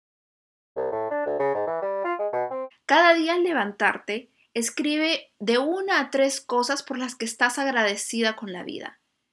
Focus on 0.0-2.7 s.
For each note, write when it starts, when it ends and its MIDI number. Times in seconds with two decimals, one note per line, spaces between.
0.76 0.91 36
0.91 1.07 45
1.11 1.22 62
1.26 1.39 38
1.39 1.54 49
1.55 1.67 44
1.67 1.78 52
1.82 2.00 55
2.04 2.14 65
2.19 2.27 56
2.33 2.44 47
2.50 2.64 60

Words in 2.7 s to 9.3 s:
Cada día al levantarte, escribe de una a tres cosas por las que estás agradecida con la vida.